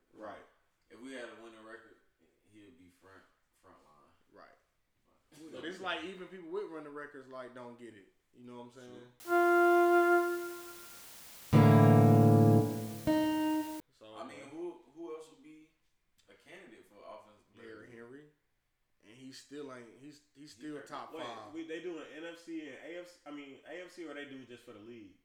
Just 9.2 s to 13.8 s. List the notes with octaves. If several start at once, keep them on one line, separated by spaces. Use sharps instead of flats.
F4
A2 D3 E3 G#3 A#3
D#4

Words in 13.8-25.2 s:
So I mean, who who else would be a candidate for offensive player? Derrick Henry. And he still ain't. He's he's still top Wait, five. we, they do an NFC and AFC. I mean AFC, or they do just for the league?